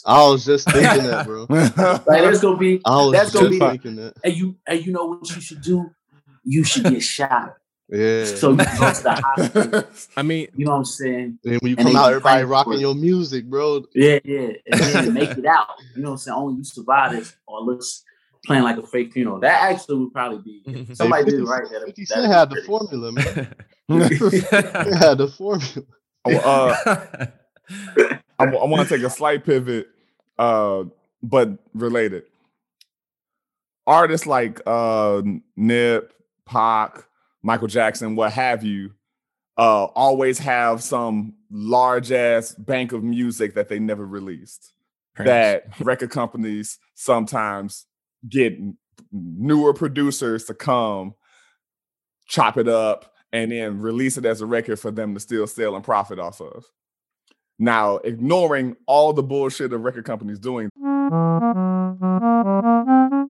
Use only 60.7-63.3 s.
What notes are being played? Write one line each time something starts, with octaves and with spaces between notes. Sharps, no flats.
C#4
E3
A#3
F#3
F#3
A#3
G3
A#3
C4
C#4